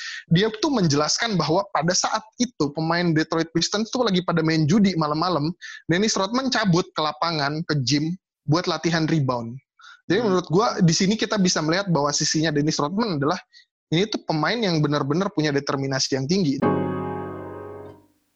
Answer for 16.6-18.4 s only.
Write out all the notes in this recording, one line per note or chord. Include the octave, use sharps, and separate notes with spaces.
G1 F#3 C4 D#4 G#4 C#6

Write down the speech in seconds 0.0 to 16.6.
Dia tuh menjelaskan bahwa pada saat itu pemain Detroit Pistons tuh lagi pada main judi malam-malam Dennis Rodman cabut ke lapangan ke gym buat latihan rebound. Jadi menurut gua di sini kita bisa melihat bahwa sisinya Dennis Rodman adalah ini tuh pemain yang benar-benar punya determinasi yang tinggi.